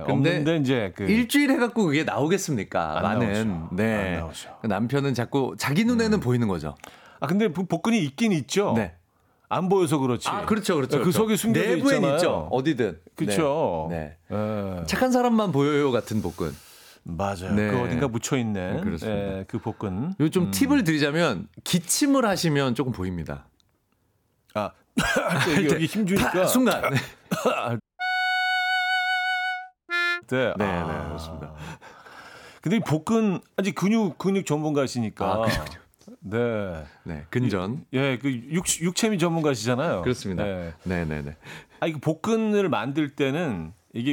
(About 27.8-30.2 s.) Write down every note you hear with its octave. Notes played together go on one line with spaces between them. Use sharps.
F#5
F4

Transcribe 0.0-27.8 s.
근데 없는데 이제 그. 일주일 해갖고 그게 나오겠습니까? 안 많은. 나오죠. 네. 안 나오죠. 남편은 자꾸 자기 눈에는 보이는 거죠. 아, 근데 복- 복근이 있긴 있죠. 네. 안 보여서 그렇지. 아, 그렇죠, 그렇죠. 그 그렇죠. 속에 숨겨져 내부엔 있잖아요. 있죠. 어디든. 그렇죠. 네. 예. 네. 착한 사람만 보여요 같은 복근. 맞아요. 네. 그 어딘가 묻혀 있는 그렇습니다. 예, 그 복근. 요좀 팁을 드리자면 기침을 하시면 조금 보입니다. 아, 할때 여기 힘 주니까 파- 순간. 네, 할